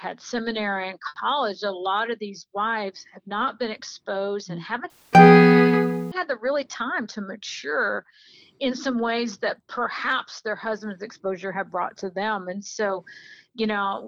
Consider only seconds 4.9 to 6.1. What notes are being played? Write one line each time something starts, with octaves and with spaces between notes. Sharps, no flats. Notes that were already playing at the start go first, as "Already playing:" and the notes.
F3 B3 G#4 G5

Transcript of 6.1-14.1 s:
had the really time to mature in some ways that perhaps their husband's exposure have brought to them. And so, you know,